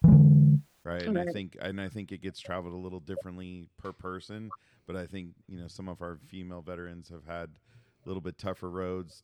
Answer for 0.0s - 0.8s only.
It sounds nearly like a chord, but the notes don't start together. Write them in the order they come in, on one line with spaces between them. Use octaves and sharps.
E3 G#3 D3